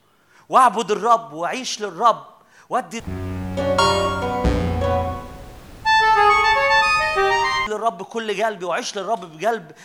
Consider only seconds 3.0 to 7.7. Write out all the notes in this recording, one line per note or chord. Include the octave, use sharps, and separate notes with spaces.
F#2
C#4 D4 F#4
G3 D#4 F4 A#5 C#6 F6
B3
A#1 F2 A#2 F3
B3 C#5
A5
A4
G#4
C#6
A5
C#5
A5
D#6
D#5
G4
A#5
C6